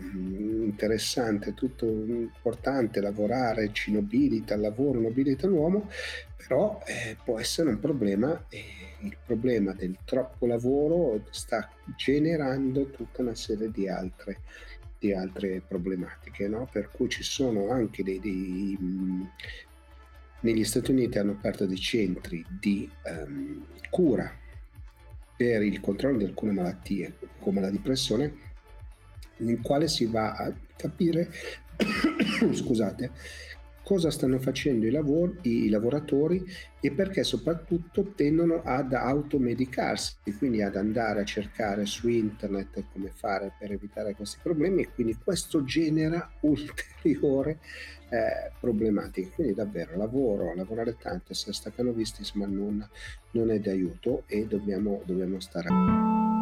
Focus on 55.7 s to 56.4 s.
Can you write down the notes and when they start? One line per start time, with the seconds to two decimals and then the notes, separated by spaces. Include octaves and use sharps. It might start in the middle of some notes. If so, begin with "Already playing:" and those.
Already playing: F#3 D4 A4 B4
55.88 A3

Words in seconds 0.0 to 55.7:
mm, interessante, tutto importante, lavorare ci nobilita il lavoro, nobilita l'uomo, però eh, può essere un problema e il problema del troppo lavoro sta generando tutta una serie di altre, di altre problematiche, no? per cui ci sono anche dei, dei mm, negli Stati Uniti hanno aperto dei centri di um, cura per il controllo di alcune malattie, come la depressione, in quale si va a capire scusate, cosa stanno facendo i, lavori, i, lavoratori e perché soprattutto tendono ad automedicarsi, quindi ad andare a cercare su internet come fare per evitare questi problemi e quindi questo genera ulteriore eh, problematiche. Quindi davvero lavoro, lavorare tanto, essere staccanovisti ma non, non è d'aiuto e dobbiamo, dobbiamo stare